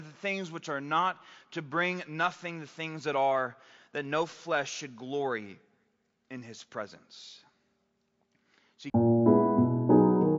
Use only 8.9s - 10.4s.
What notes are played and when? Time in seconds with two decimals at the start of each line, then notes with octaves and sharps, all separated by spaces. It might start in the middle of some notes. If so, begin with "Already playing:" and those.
8.94 A#2
9.26 G#3 B3 E4
9.58 B2
9.89 F#3 B3 D#4 G#4
10.21 D#3